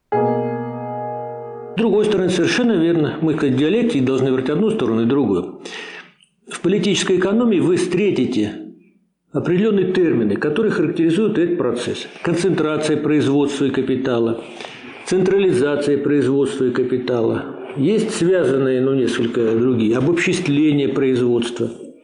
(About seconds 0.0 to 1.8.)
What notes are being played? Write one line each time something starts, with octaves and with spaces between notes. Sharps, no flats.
B2 A#3 G#4